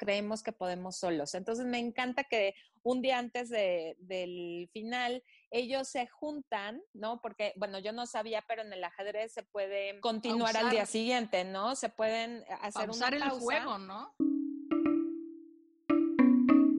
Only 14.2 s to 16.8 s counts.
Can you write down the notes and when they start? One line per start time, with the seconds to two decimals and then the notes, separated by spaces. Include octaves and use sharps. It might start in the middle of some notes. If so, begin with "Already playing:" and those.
Already playing: C#4 D#4
14.71 D4 E4
14.86 D4 E4
15.90 D4 E4
16.19 B3 C#4
16.49 C#4 D#4